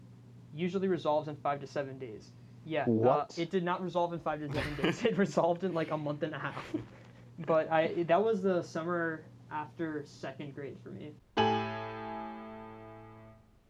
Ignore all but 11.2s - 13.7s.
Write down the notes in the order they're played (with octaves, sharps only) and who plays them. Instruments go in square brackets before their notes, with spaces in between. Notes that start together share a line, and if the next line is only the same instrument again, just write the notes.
[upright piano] A2 G4 A4 G#5 F#7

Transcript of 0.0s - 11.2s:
usually resolves in five to seven days. Yeah, uh, What? it did not resolve in five to seven days. It resolved in like a month and a half. But I that was the summer after second grade for me,